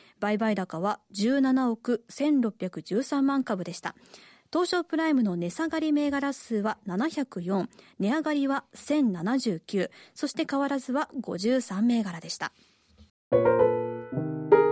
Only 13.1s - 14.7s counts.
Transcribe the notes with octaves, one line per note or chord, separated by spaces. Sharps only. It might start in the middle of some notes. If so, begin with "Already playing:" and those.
A#2 B4 C#5
A#4 C5
A4 B4
C3 D#3
G#4 A#4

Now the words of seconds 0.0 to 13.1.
売買高は17億1613万株でした。東証プライムの値下がり銘柄数は704、値上がりは1079、そして変わらずは53銘柄でした。